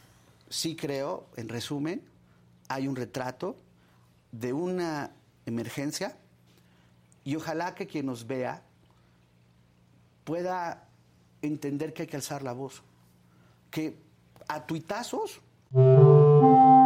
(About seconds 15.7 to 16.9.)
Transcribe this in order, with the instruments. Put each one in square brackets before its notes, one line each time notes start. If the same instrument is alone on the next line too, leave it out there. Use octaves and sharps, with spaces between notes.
[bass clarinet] C3
D3
C4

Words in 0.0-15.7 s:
sí creo, en resumen, hay un retrato de una emergencia y ojalá que quien nos vea pueda entender que hay que alzar la voz. Que a tuitazos